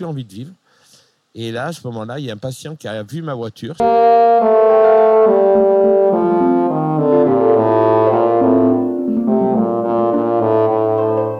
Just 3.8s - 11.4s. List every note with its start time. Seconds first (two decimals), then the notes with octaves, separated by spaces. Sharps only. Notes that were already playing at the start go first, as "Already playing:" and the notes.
Already playing: A#3 G4
4.41 A3 A#4
4.55 C5
4.70 G5
4.84 F5
4.98 F5
5.13 A4
5.26 G3 A#3
5.55 A3
5.84 A3
6.12 F3 A3
6.22 G3
6.31 A3
6.41 C4
6.70 D#3
6.98 D3 C4
7.12 F4
7.26 A#2 G4
7.40 A4
7.56 A2
8.07 C5
8.12 A#2 A#4
8.27 F4
8.41 A2 C4
8.55 C4
8.70 D4
8.99 C4
9.08 A3
9.17 A#3
9.27 C3 A3
9.41 G3
9.55 A#2 A3
9.84 A#2
9.90 A#3
9.98 A3
10.13 A#2 D4
10.41 A2
10.70 A2
10.98 C5
11.17 C5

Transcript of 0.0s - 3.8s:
envie de vivre. Et là, à ce moment-là, il y a un patient qui a vu ma voiture.